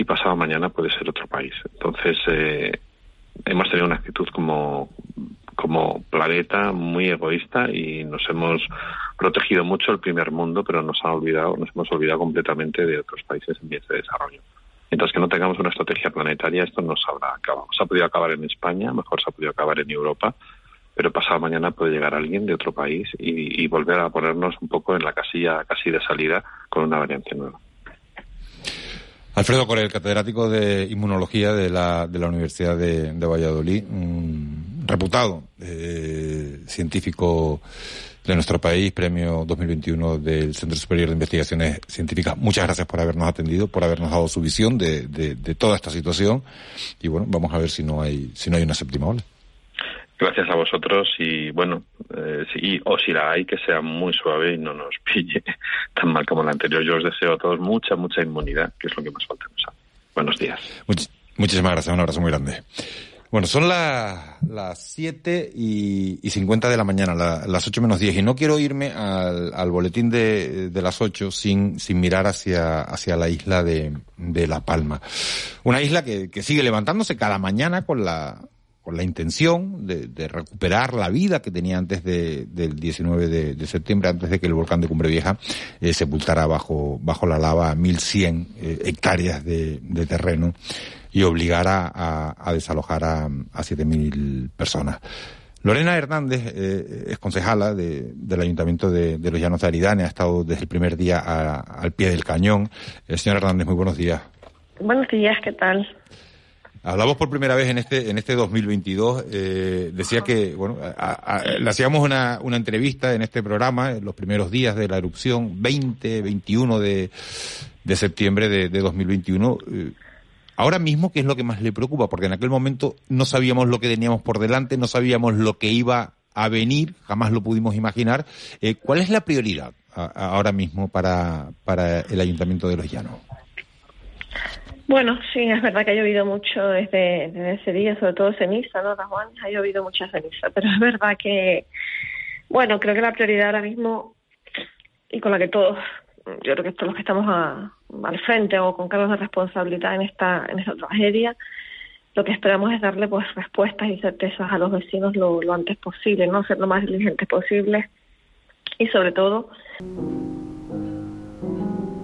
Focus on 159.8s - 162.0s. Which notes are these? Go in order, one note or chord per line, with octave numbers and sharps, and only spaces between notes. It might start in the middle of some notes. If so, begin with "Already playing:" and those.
Already playing: F#3
F2 C3 D#3
G#2 D#3
G#2 E3 F#3
G#3
G3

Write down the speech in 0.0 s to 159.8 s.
pasado mañana puede ser otro país. Entonces, eh, hemos tenido una actitud como como planeta muy egoísta y nos hemos protegido mucho el primer mundo, pero nos ha olvidado, nos hemos olvidado completamente de otros países en vías de desarrollo. Mientras que no tengamos una estrategia planetaria, esto no se habrá acabado. Se ha podido acabar en España, mejor se ha podido acabar en Europa, pero pasado mañana puede llegar alguien de otro país y, volver a ponernos un poco en la casilla casi de salida con una variante nueva. Alfredo Corel, catedrático de inmunología de la, de la Universidad de, Valladolid, reputado eh, científico de nuestro país, premio 2021 del Centro Superior de Investigaciones Científicas. Muchas gracias por habernos atendido, por habernos dado su visión de, de, de toda esta situación y bueno, vamos a ver si no hay, si no hay una séptima ola. Gracias a vosotros y bueno, eh, sí, o si la hay, que sea muy suave y no nos pille tan mal como la anterior. Yo os deseo a todos mucha, mucha inmunidad, que es lo que más falta nos Buenos días. muchísimas gracias, un abrazo muy grande. Bueno, son las las 7 y, y 50 de la mañana, las 8 menos 10, y no quiero irme al, al boletín de, de, las 8 sin, sin mirar hacia, hacia la isla de, de La Palma. Una isla que, que sigue levantándose cada mañana con la, con la intención de, de, recuperar la vida que tenía antes de, del 19 de, de, septiembre, antes de que el volcán de Cumbre Vieja eh, sepultara bajo, bajo la lava 1.100 eh, hectáreas de, terreno y obligara a, a desalojar a, a 7.000 personas. Lorena Hernández eh, es concejala de, del Ayuntamiento de, de, los Llanos de Aridane, ha estado desde el primer día al pie del cañón. Eh, señora Hernández, muy buenos días. Buenos días, ¿qué tal? Hablamos por primera vez en este en este 2022. Eh, decía que bueno, le hacíamos una, una entrevista en este programa en los primeros días de la erupción, 20, 21 de, de septiembre de, de 2021. Eh, ahora mismo, ¿qué es lo que más le preocupa? Porque en aquel momento no sabíamos lo que teníamos por delante, no sabíamos lo que iba a venir, jamás lo pudimos imaginar. Eh, ¿Cuál es la prioridad ahora mismo para, para el Ayuntamiento de Los Llanos? Bueno, sí, es verdad que ha llovido mucho desde, desde ese día, sobre todo ceniza, ¿no, Juan? Ha llovido mucha ceniza, pero es verdad que, bueno, creo que la prioridad ahora mismo, y con la que todos, yo creo que todos los que estamos a, al frente o con cargos de responsabilidad en esta, en esta tragedia, lo que esperamos es darle pues respuestas y certezas a los vecinos lo, antes posible, ¿no? Ser lo más diligentes posible y sobre todo